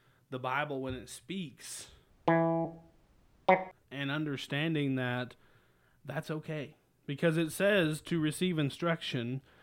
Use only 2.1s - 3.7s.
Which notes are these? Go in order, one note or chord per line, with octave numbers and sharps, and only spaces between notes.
E3
F#3